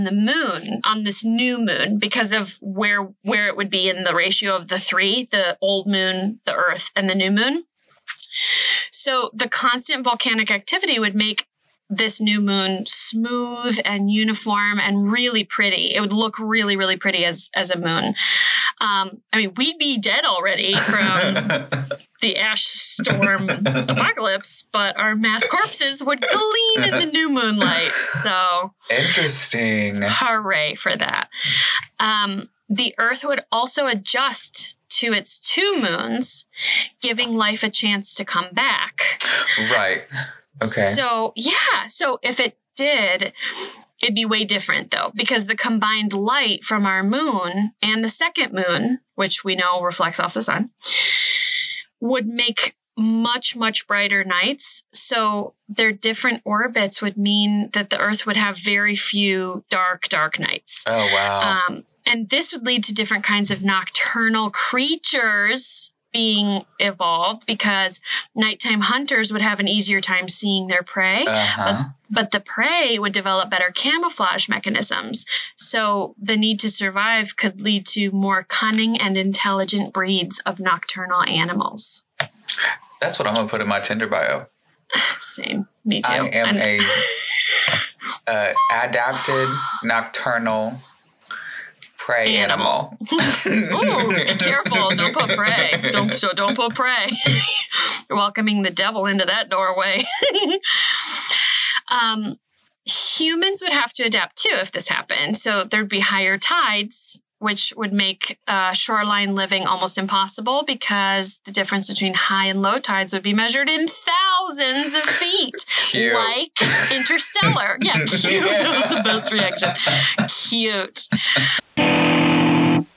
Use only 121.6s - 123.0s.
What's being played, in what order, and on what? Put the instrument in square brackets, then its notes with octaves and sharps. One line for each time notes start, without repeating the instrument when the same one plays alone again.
[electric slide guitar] E3 B3 D4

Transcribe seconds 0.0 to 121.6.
the moon, on this new moon, because of where where it would be in the ratio of the three, the old moon, the Earth, and the new moon. So the constant volcanic activity would make this new moon smooth and uniform and really pretty. It would look really, really pretty as as a moon. Um, I mean, we'd be dead already from the ash storm apocalypse, but our mass corpses would gleam in the new moonlight. So Interesting. hooray for that. Um, the Earth would also adjust to its two moons, giving life a chance to come back. Right. Okay. So, yeah. So, if it did, it'd be way different though, because the combined light from our moon and the second moon, which we know reflects off the sun, would make much, much brighter nights. So, their different orbits would mean that the Earth would have very few dark, dark nights. oh wow. Um, and this would lead to different kinds of nocturnal creatures being evolved because nighttime hunters would have an easier time seeing their prey. Uh-huh. but the prey would develop better camouflage mechanisms. So the need to survive could lead to more cunning and intelligent breeds of nocturnal animals. That's what I'm gonna put in my Tinder bio. Same. Me too. I am And- a uh, adapted nocturnal prey Animal. Ooh, be careful. Don't put prey. Don't so don't put prey. You're welcoming the devil into that doorway. um humans would have to adapt too if this happened. So there'd be higher tides, which would make uh, shoreline living almost impossible because the difference between high and low tides would be measured in thousands of feet, Cute. like interstellar. Yeah, cute. That was the best reaction. Cute.